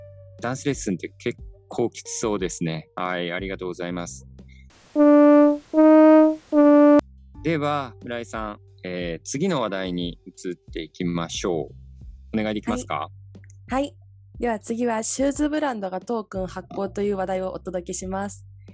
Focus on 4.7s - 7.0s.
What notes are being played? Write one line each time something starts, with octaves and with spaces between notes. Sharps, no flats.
D4
D#4
D4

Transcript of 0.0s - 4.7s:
ダンスレッスンって結構きつそうですね。はい、ありがとうございます。